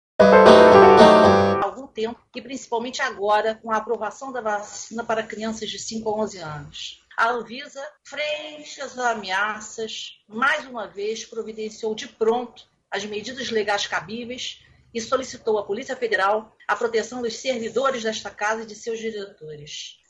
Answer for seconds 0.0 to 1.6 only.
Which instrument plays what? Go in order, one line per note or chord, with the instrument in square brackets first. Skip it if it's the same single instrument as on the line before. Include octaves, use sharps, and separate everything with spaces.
[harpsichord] G2 [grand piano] B4 D#5
[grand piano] A4 C5
[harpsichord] F#3 A3 D#4 [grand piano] G4 B4
[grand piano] B4
A4
[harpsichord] G2 [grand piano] G4
[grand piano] F#4 A4
[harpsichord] F#3 A3 D#4
G2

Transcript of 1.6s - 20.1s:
algum tempo, e principalmente agora, com a aprovação da vacina para crianças de 5 a 11 anos. A Anvisa, frente às ameaças, mais uma vez providenciou de pronto as medidas legais cabíveis e solicitou à Polícia Federal a proteção dos servidores desta casa e de seus diretores.